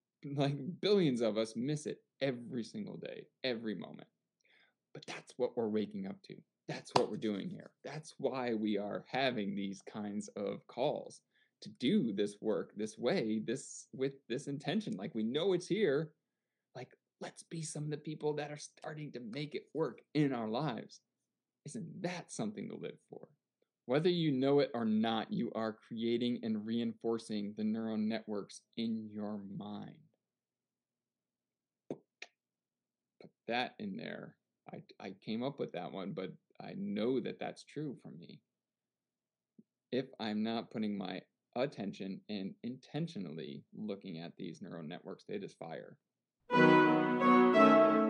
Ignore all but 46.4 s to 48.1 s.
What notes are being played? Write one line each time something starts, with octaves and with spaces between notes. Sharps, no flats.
D#3 F#3 B3 B4
F#3 B3
F#3 B3 C#5
D#3 A3 C#4 E5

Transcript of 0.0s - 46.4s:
like billions of us miss it every single day, every moment. But that's what we're waking up to. That's what we're doing here. That's why we are having these kinds of calls to do this work this way, this with this intention. Like we know it's here. Like let's be some of the people that are starting to make it work in our lives. Isn't that something to live for? Whether you know it or not, you are creating and reinforcing the neural networks in your mind. Put that in there. I, I came up with that one, but I know that that's true for me. If I'm not putting my attention and intentionally looking at these neural networks, they just fire.